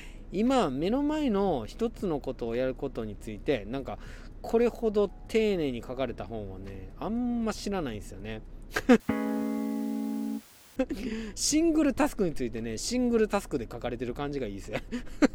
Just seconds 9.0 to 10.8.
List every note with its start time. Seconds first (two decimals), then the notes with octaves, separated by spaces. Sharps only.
9.09 A3 C#4 G#4 B4 D#5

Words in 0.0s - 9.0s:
今、目の前の一つのことをやることについて、なんかこれほど丁寧に書かれた本はね、あんま知らないんですよね。